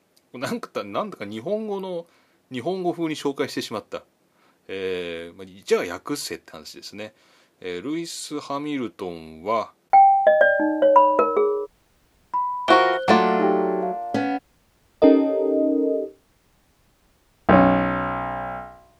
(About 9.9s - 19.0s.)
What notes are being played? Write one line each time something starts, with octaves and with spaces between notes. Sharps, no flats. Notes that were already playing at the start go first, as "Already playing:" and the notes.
G5
D#5
D5
D#4
C#5
B5
A#4
G#4
B5
E3 F4 F#4 A#4 C5 F#6 G7
F#3 A3 A#3 D4 F4 F#5
D#4 G4 G5
F5
B3 C#4
C#4 D#4 G4 A4 A#4 D#5
B1 C#4